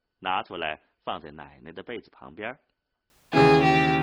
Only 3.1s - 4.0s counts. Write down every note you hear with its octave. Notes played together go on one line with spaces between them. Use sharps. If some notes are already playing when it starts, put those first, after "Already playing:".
D#2 C#3 E3 G#4
G4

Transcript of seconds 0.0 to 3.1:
拿出来放在奶奶的被子旁边。